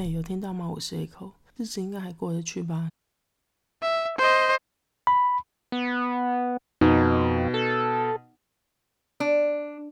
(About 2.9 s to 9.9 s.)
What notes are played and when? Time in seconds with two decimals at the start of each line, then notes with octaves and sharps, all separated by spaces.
3.82 E5
4.18 C5 D#5
5.07 B5
5.72 B3
6.81 F2 B2 D#4
7.54 A4
9.20 D4